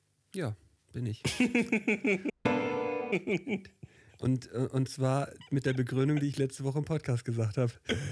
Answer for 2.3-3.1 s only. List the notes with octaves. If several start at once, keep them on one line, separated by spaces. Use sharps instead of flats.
A#3 B3 D4 A4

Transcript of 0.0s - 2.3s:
Ja, bin ich.